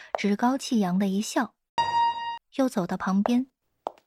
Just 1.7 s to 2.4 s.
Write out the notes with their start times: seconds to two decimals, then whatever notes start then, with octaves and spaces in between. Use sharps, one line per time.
1.78 A#5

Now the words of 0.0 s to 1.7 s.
趾高气扬的一笑，